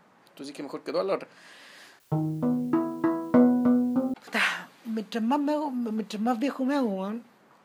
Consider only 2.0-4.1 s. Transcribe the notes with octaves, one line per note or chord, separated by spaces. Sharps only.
D#3
B3
E4
E4
B3
B3
C4